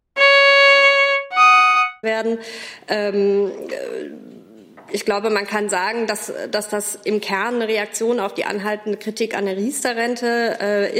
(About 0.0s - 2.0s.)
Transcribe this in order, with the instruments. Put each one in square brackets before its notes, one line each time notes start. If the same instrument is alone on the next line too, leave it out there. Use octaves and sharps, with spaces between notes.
[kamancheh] C#5
F#5 D#6